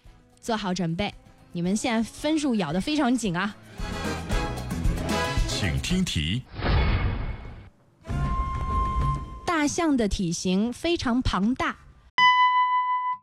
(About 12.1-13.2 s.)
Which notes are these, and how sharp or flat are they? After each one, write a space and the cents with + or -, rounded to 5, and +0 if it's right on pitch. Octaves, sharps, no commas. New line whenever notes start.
B5 +20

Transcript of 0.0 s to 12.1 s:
做好准备，你们现在分数咬得非常紧啊。请听题。大象的体型非常庞大，